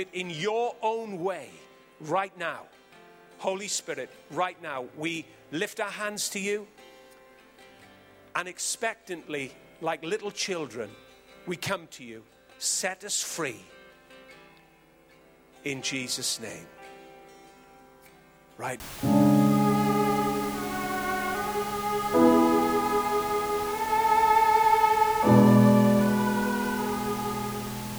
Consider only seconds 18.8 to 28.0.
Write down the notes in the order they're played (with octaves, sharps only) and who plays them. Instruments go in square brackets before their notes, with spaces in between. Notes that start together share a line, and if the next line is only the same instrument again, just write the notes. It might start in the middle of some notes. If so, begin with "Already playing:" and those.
[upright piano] C#3 G#3 D4 [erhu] G#4
[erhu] F#4
G#4
G#4
[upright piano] B3 E4 B4
[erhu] A4
[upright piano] B2 G#3 B3 [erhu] D5
[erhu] B4
G#4